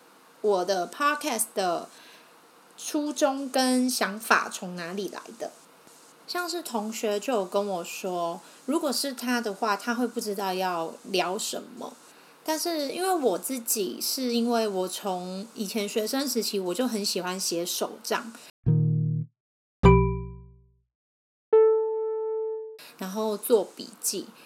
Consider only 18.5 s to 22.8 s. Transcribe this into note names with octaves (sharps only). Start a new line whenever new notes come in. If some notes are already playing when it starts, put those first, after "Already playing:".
A#2 D#3
B1 B2 F3 G4 B5 D7
A4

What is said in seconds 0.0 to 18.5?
我的 podcast 的 初衷跟想法从哪里来的。像是同学就有跟我说，如果是他的话，他会不知道要聊什么。但是因为我自己是因为我从以前学生时期我就很喜欢写手账，